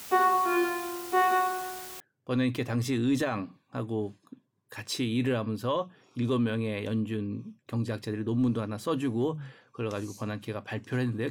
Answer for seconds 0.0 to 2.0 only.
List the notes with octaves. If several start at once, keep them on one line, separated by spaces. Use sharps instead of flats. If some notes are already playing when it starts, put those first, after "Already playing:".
F#4
F4
F#4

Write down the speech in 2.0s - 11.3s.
버냉케 당시 의장하고 같이 일을 하면서 일곱 명의 연준 경제학자들이 논문도 하나 써주고 그걸 가지고 버냉케가 발표를 했는데요.